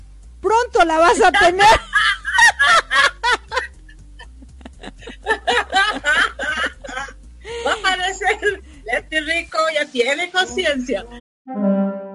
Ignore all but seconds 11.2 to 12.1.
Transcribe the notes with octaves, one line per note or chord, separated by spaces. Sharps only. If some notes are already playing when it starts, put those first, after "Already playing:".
C4
G#3
G3